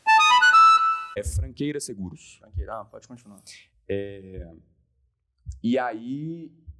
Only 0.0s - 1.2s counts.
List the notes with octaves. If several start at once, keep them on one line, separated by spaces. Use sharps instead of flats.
A5
D#6
B5
F#6
E6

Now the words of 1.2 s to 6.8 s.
É Franqueira Seguros. Franqueira. Ah, pode continuar. É, e aí,